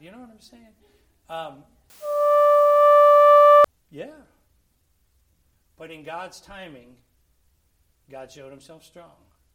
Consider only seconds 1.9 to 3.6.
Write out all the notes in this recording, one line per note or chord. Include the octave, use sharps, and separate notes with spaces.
D5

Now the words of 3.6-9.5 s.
yeah. But in God's timing, God showed himself strong.